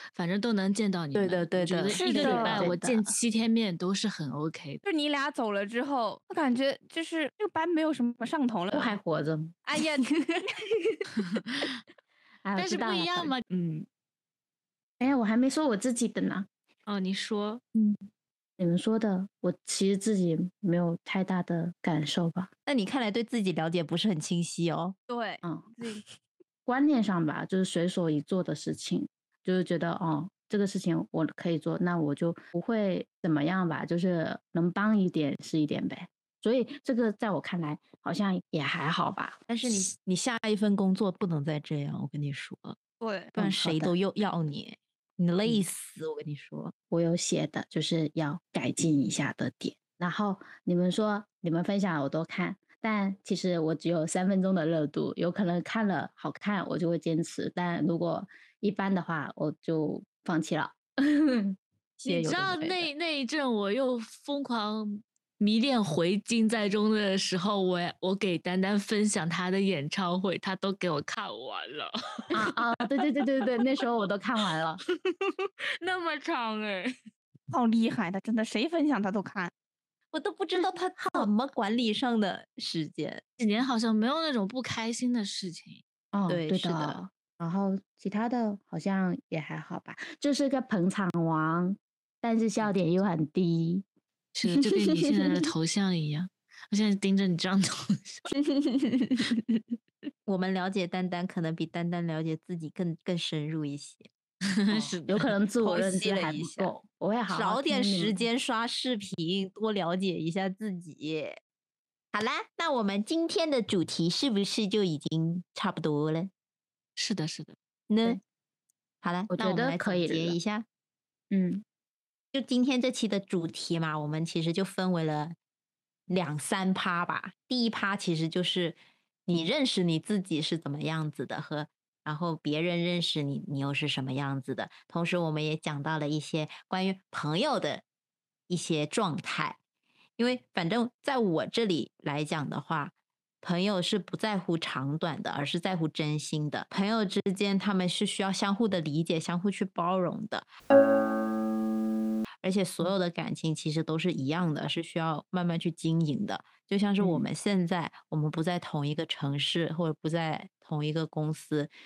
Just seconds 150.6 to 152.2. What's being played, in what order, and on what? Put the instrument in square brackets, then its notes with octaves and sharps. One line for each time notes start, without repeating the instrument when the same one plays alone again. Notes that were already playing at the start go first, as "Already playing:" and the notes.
[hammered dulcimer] A2 [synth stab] C#4